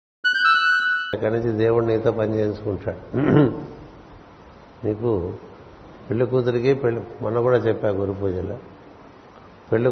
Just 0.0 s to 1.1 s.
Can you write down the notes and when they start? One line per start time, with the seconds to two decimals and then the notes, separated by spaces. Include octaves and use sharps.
0.25 F#6
0.35 G6
0.45 E6
0.55 F#6